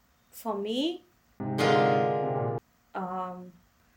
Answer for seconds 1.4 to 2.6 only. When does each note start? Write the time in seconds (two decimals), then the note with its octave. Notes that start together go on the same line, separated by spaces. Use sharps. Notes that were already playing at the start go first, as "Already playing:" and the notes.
Already playing: G#2 C3
1.58 D3 G#3 D4 F4 A#4
2.23 C3
2.34 A#2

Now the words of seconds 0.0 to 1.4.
for me,